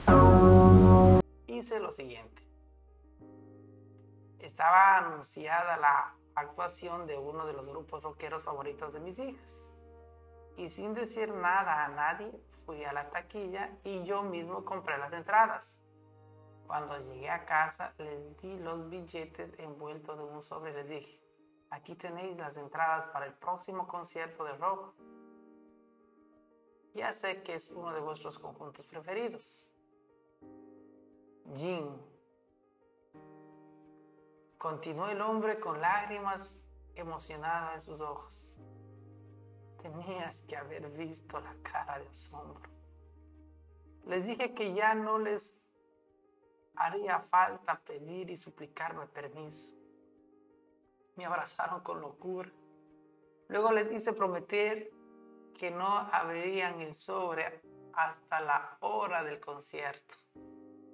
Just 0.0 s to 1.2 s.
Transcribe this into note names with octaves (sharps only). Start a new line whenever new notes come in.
G1 F#2 F#3